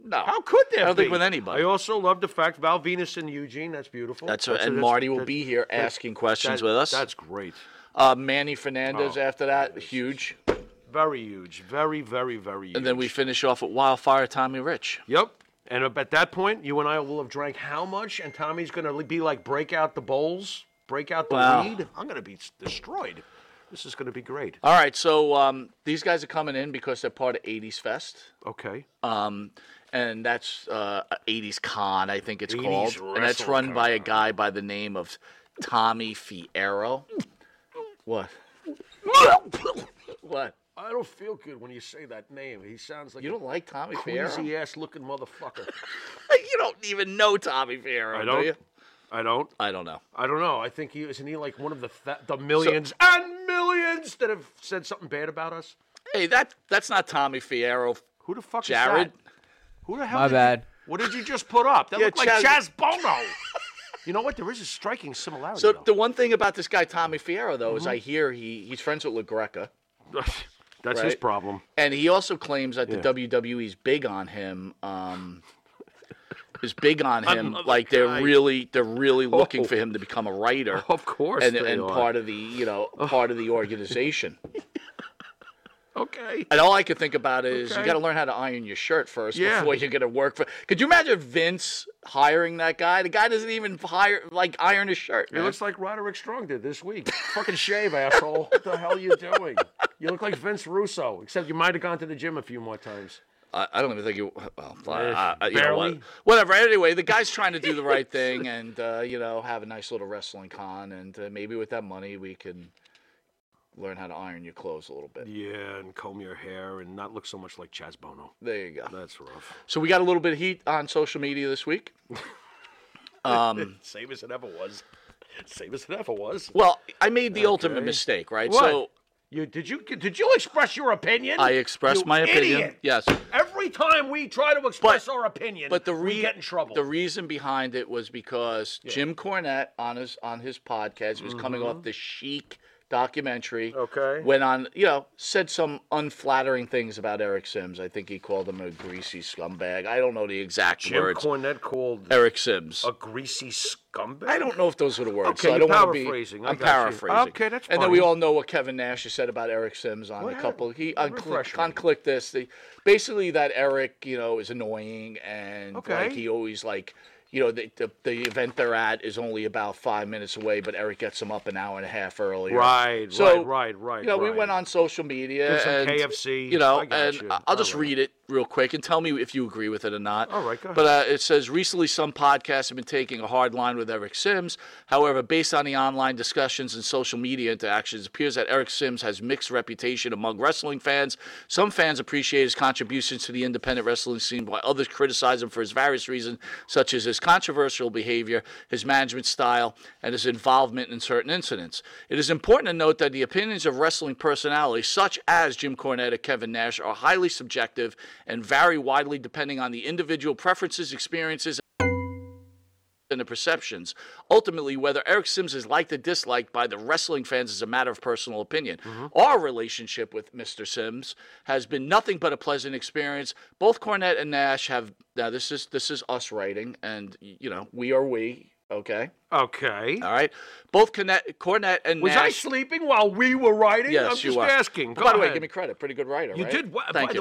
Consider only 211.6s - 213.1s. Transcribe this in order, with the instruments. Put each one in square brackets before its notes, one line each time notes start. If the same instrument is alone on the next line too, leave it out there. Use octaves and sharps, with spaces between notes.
[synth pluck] F#2 C4 B4 B5 C7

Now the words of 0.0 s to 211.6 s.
No. How could there I don't be? think with anybody. I also love the fact Val Venis and Eugene. That's beautiful. That's, That's- and that's- Marty will be here asking questions that- with us. That's great. Uh, Manny Fernandez Oh, after that, huge. Very huge. Very, very, very huge. And then we finish off with Wildfire Tommy Rich. Yep. And at that point, you and I will have drank how much? And Tommy's going to be like, break out the bowls, break out the Wow. weed. I'm going to be destroyed. This is going to be great. All right, so um, these guys are coming in because they're part of 80s Fest. Okay. Um, and that's uh, 80s Con, I think it's 80s called. And that's run WrestleCon. by a guy by the name of Tommy Fierro. What? what? I don't feel good when you say that name. He sounds like You don't like Tommy a Fierro? crazy ass looking motherfucker. you don't even know Tommy Fierro, I do don't. you? I don't. I don't know. I don't know. I think he isn't he like one of the th- the millions and millions that have said something bad about us. Hey, that that's not Tommy Fierro. Who the fuck Jared? is that? Who the hell? My did you- bad. what did you just put up? That Yeah, looked like Chaz- Chaz Bono. you know what? There is a striking similarity. So though. the one thing about this guy Tommy Fierro though Mm-hmm. is I hear he he's friends with LaGreca, That's his problem. and he also claims that the Yeah. WWE's big on him. Um, is big on him, Another like they're guy. really they're really looking Oh. for him to become a writer. Of course and they and are. part of the you know part of the organization. Okay. And all I could think about is you got to learn how to iron your shirt first Yeah. before you get to work for. Could you imagine Vince hiring that guy? The guy doesn't even hire like iron his shirt. It man. looks like Roderick Strong did this week. Fucking shave, asshole. What the hell are you doing? You look like Vince Russo, except you might have gone to the gym a few more times. I, I don't even think you. Well, uh, you know what? barely. whatever. Anyway, the guy's trying to do the right thing and uh, you know have a nice little wrestling con, and uh, maybe with that money we can learn how to iron your clothes a little bit. Yeah, and comb your hair and not look so much like Chaz Bono. There you go. That's rough. So we got a little bit of heat on social media this week. Same as it ever was. Same as it ever was. Well, I made the ultimate mistake, right? What? So You did you did you express your opinion? I expressed You my opinion. idiot. Yes. Every time we try to express But- our opinion, But the we get in trouble. The reason behind it was because Jim Cornette on his on his podcast was coming mm-hmm. off the Chic documentary. Okay. Went on, you know, said some unflattering things about Eric Sims. I think he called him a greasy scumbag. I don't know the exact Jim words. Cornette called Eric Sims. a greasy scumbag. I don't know if those were the words. Okay, so I don't want to be. I I'm got you. paraphrasing. Okay, that's And then we all know what Kevin Nash has said about Eric Sims on Go a couple. He on, Refresh click, on Kliq This. The, basically, that Eric, you know, is annoying and Okay. like he always like. You know, the, the the event they're at is only about five minutes away, but Eric gets them up an hour and a half earlier. Right, So, right, right, right. You know, we went on social media. And, KFC. You know, and you. I'll just right. read it real quick and tell me if you agree with it or not. All right, go But uh, it says recently some podcasts have been taking a hard line with Eric Sims. However, based on the online discussions and social media interactions, it appears that Eric Sims has mixed reputation among wrestling fans. Some fans appreciate his contributions to the independent wrestling scene, while others criticize him for his various reasons, such as his controversial behavior, his management style, and his involvement in certain incidents. It is important to note that the opinions of wrestling personalities, such as Jim Cornette or Kevin Nash, are highly subjective and vary widely depending on the individual preferences, experiences,